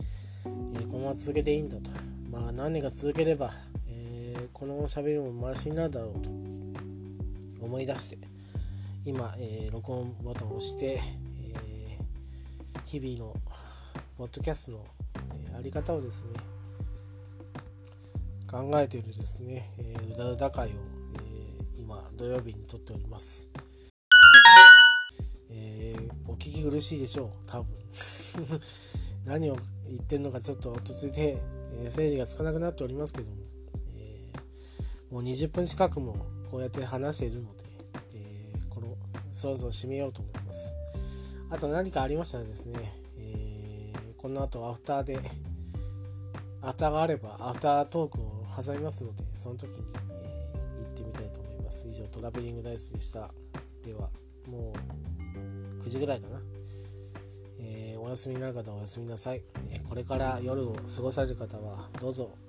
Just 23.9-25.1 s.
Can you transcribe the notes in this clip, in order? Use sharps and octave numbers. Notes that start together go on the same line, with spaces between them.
F#6
F6
G#6
A#5
F#6